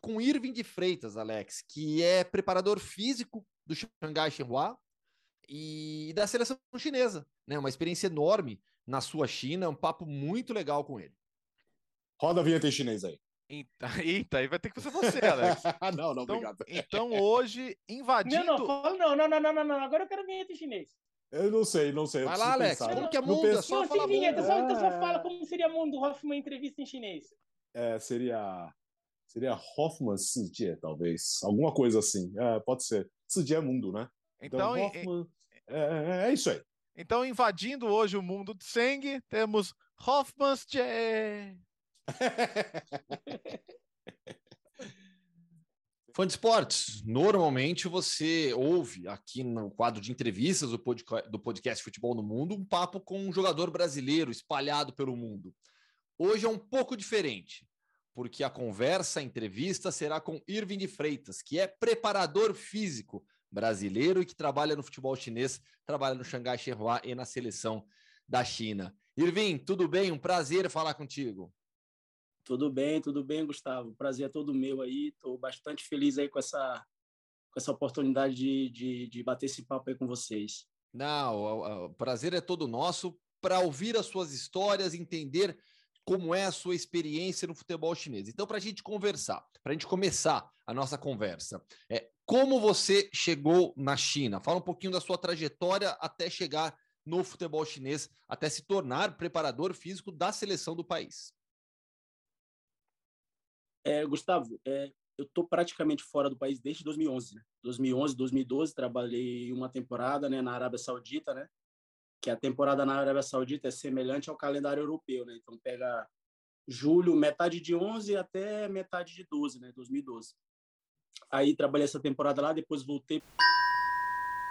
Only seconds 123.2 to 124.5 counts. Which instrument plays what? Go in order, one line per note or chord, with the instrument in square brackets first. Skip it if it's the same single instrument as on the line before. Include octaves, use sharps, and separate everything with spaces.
[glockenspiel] B5 G6 G#6 A#6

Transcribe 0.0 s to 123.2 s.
com Irving de Freitas, Alex, que é preparador físico do Xangai Shenhua e da seleção chinesa, né? Uma experiência enorme na sua China, um papo muito legal com ele. Roda a vinheta em chinês aí. Eita, eita, aí vai ter que ser você, Alex. não, não, Então, obrigado. então hoje, invadindo. Não, não, fala, não, não, não, não, não, não, agora eu quero vinheta em chinês. Eu não sei, não sei. Vai lá, Alex. pensar. Como que é Não mundo? É penso- só Não, falar sem vinheta, mundo. só, então só É. fala como seria mundo Hoffman entrevista em chinês. É, seria seria Hoffman Sijie, talvez. Alguma coisa assim. É, pode ser. Sijie é mundo, né? Então, em- Hoffman... é, é, é isso aí. então, invadindo hoje o mundo de Seng, temos Hoffman's Che. Fã de esportes, normalmente você ouve aqui no quadro de entrevistas do podca- do podcast Futebol no Mundo um papo com um jogador brasileiro espalhado pelo mundo. Hoje é um pouco diferente, porque a conversa, a entrevista será com Irving de Freitas, que é preparador físico brasileiro e que trabalha no futebol chinês, trabalha no Xangai Shenhua e na seleção da China. Irving, tudo bem? Um prazer falar contigo. Tudo bem, tudo bem, Gustavo. Prazer é todo meu aí. Estou bastante feliz aí com essa, com essa oportunidade de, de, de bater esse papo aí com vocês. Não, o, prazer é todo nosso para ouvir as suas histórias, entender como é a sua experiência no futebol chinês. Então, para a gente conversar, para a gente começar a nossa conversa, é como você chegou na China? Fala um pouquinho da sua trajetória até chegar no futebol chinês, até se tornar preparador físico da seleção do país. É, Gustavo, é, eu estou praticamente fora do país desde 2011. Né? 2011, 2012, trabalhei uma temporada né, na Arábia Saudita, né? que a temporada na Arábia Saudita é semelhante ao calendário europeu. Né? Então, pega julho, metade de 11 até metade de 12, né? 2012. Aí trabalhei essa temporada lá, depois voltei